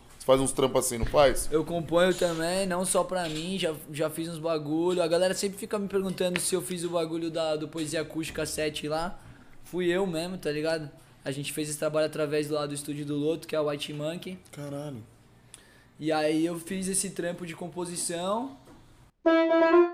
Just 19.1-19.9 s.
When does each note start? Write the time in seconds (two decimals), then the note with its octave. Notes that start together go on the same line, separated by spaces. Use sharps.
19.26 E4
19.49 E4
19.61 E4
19.72 F4